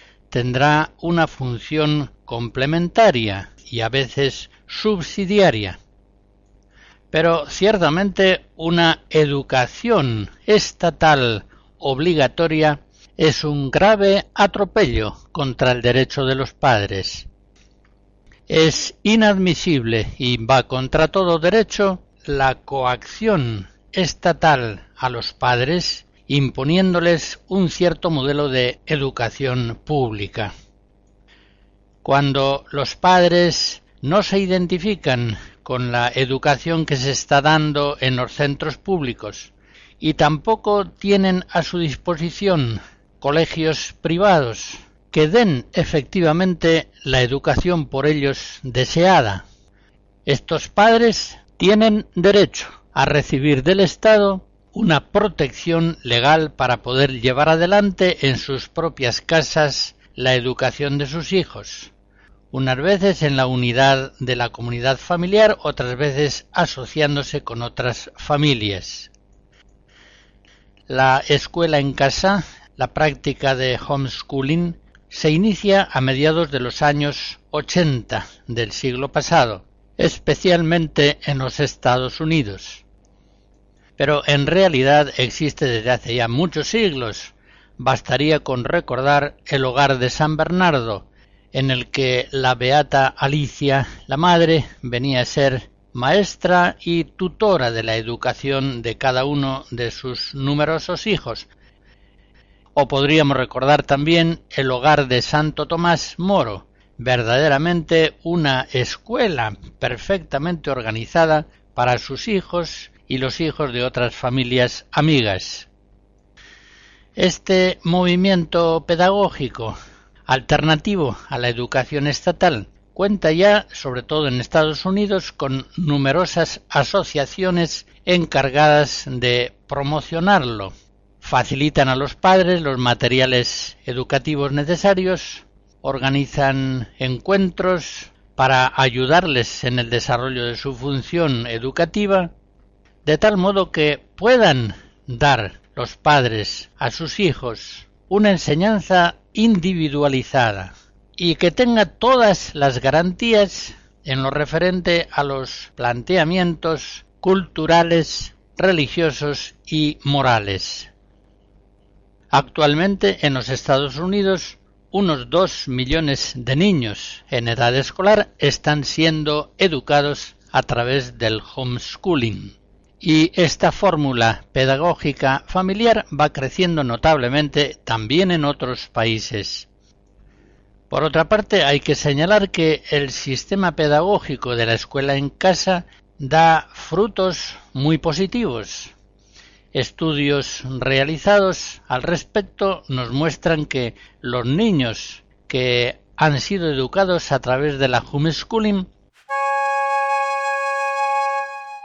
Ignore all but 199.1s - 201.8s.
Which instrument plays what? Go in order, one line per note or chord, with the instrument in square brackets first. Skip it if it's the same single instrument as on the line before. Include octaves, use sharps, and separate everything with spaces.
[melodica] C#5 [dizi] G#5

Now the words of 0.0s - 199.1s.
tendrá una función complementaria y a veces subsidiaria. Pero ciertamente una educación estatal obligatoria es un grave atropello contra el derecho de los padres. Es inadmisible y va contra todo derecho la coacción estatal a los padres imponiéndoles un cierto modelo de educación pública. Cuando los padres no se identifican con la educación que se está dando en los centros públicos y tampoco tienen a su disposición colegios privados que den efectivamente la educación por ellos deseada. Estos padres tienen derecho a recibir del Estado una protección legal para poder llevar adelante en sus propias casas la educación de sus hijos unas veces en la unidad de la comunidad familiar, otras veces asociándose con otras familias. La escuela en casa, la práctica de homeschooling, se inicia a mediados de los años 80 del siglo pasado, especialmente en los Estados Unidos. pero en realidad existe desde hace ya muchos siglos. Bastaría con recordar el hogar de San Bernardo, en el que la beata Alicia, la madre, venía a ser maestra y tutora de la educación de cada uno de sus numerosos hijos. O podríamos recordar también el hogar de Santo Tomás Moro, verdaderamente una escuela perfectamente organizada para sus hijos y los hijos de otras familias amigas. Este movimiento pedagógico alternativo a la educación estatal cuenta ya, sobre todo en Estados Unidos, con numerosas asociaciones encargadas de promocionarlo. Facilitan a los padres los materiales educativos necesarios, organizan encuentros para ayudarles en el desarrollo de su función educativa de tal modo que puedan dar los padres a sus hijos una enseñanza individualizada y que tenga todas las garantías en lo referente a los planteamientos culturales, religiosos y morales. Actualmente en los Estados Unidos unos dos millones de niños en edad escolar están siendo educados a través del homeschooling y esta fórmula pedagógica familiar va creciendo notablemente también en otros países. Por otra parte, hay que señalar que el sistema pedagógico de la escuela en casa da frutos muy positivos. Estudios realizados al respecto nos muestran que los niños que han sido educados a través de la homeschooling